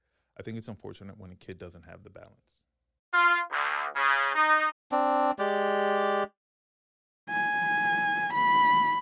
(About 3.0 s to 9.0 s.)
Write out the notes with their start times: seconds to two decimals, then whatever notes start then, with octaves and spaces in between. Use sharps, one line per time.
3.13 F4
3.51 D2
3.95 C#3
4.34 D#4
4.92 C4 D4
5.39 G#3 G4 D5
7.30 G#5
8.34 B5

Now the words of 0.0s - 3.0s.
I think it's unfortunate when a kid doesn't have the balance.